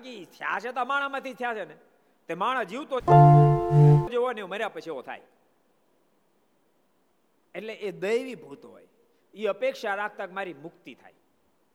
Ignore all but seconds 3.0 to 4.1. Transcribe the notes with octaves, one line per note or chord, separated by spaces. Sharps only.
D3 F4 A4 F5
D3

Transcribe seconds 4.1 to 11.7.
જેવો ને મર્યા પછી એવો થાય. એટલે એ દૈવી ભૂત હોય. એ અપેક્ષા રાખતા મારી મુક્તિ થાય.